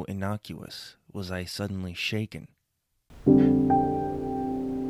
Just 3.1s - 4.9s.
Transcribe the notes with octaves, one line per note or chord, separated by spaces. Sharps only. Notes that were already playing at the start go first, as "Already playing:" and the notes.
F2 D3 G3
G5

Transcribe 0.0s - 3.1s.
innocuous, was I suddenly shaken?